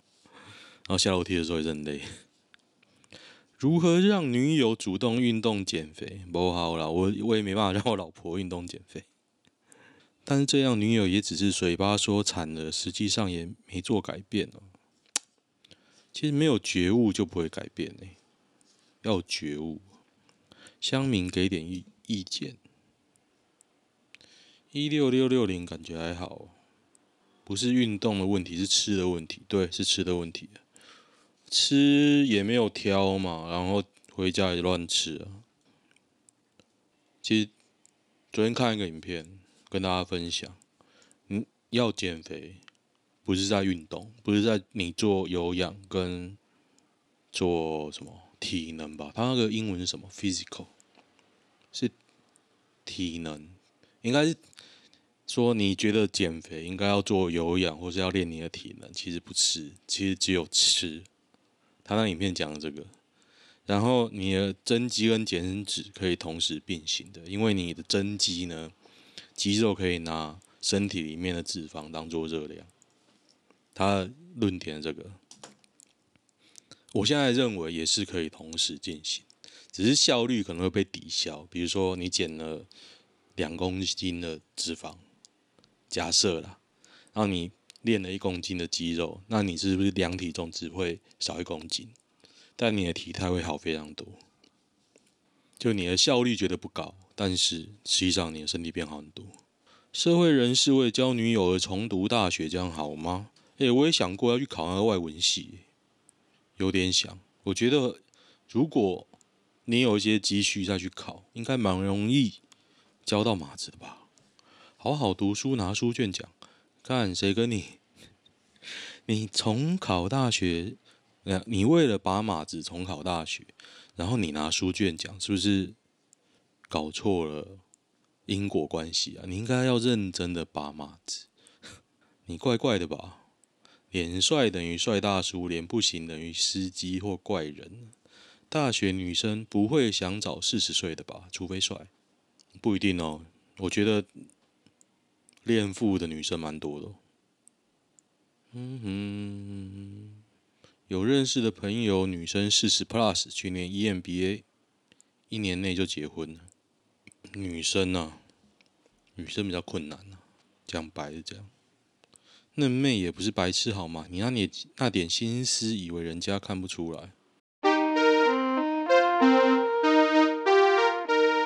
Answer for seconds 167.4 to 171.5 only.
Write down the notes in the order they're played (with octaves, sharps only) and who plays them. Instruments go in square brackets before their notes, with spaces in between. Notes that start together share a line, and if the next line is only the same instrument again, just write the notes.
[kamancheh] D#4 [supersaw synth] G4
[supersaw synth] A#4
[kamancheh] C4
D#4
[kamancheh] F4 [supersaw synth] C5
[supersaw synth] C4 [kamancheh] A#4
[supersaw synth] D#4
[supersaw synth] D#4 [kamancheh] A#4
[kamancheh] F4 [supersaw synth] G4
[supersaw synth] A#4
[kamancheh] D#4 [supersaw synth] A#4